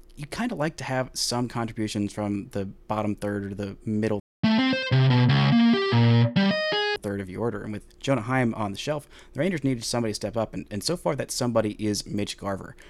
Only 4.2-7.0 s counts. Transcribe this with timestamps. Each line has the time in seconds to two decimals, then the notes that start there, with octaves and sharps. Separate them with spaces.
4.44 A3
4.58 C4
4.73 C5
4.92 C3
5.10 B2
5.29 C#2
5.52 A#3
5.73 G4
5.92 A#2
6.37 G3
6.51 D#5
6.73 G#4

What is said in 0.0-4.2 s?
you kind of like to have some contributions from the bottom third or the middle